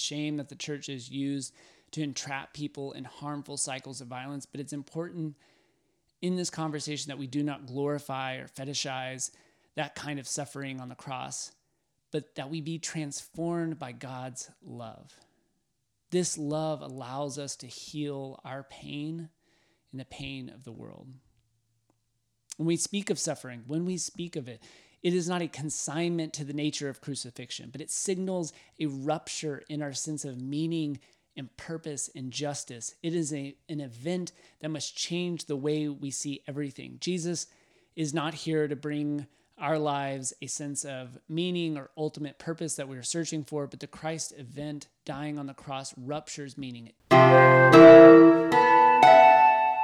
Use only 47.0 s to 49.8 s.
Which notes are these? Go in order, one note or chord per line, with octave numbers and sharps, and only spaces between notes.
C3 F3 G4
C5
E3 E4 A#4
B3 A5
E5 F#5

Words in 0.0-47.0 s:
shame that the church has used to entrap people in harmful cycles of violence, but it's important in this conversation that we do not glorify or fetishize that kind of suffering on the cross, but that we be transformed by God's love. This love allows us to heal our pain and the pain of the world. When we speak of suffering, when we speak of it, it is not a consignment to the nature of crucifixion, but it signals a rupture in our sense of meaning and purpose and justice. It is a, an event that must change the way we see everything. Jesus is not here to bring our lives a sense of meaning or ultimate purpose that we are searching for, but the Christ event dying on the cross ruptures meaning. It